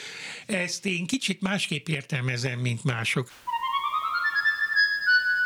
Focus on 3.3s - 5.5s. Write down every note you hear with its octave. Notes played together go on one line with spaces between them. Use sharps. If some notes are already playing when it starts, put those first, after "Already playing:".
B5
A#5
C6
C#6
D6
D#6
E6
F6
A6
G#6
A6
A6
A6
G#6
F#6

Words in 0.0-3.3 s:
Ezt én kicsit másképp értelmezem, mint mások.